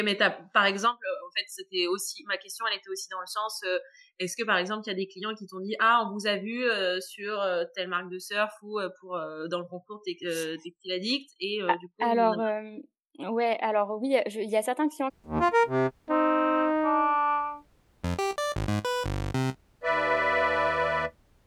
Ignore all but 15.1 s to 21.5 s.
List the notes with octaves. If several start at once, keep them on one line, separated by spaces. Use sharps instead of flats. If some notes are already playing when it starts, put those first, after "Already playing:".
D#2
F4
A#4
C3
C4 D#4
D4
F2
G4
D5
G#1
G#2
B4
G1
C3
D#2 B4 D5 E5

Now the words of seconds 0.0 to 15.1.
mais par exemple, en fait, c'était aussi ma question, elle était aussi dans le sens, euh, est-ce que par exemple il y a des clients qui t'ont dit ah on vous a vu euh, sur telle marque de surf ou pour dans le concours Textile Addict et du coup alors Ouais, alors oui, il y a certains clients